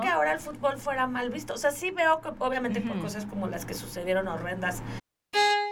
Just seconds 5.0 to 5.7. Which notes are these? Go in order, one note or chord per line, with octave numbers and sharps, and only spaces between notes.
G#4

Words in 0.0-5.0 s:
que ahora el fútbol fuera mal visto. O sea, sí veo que obviamente por Ujú. cosas como las que sucedieron horrendas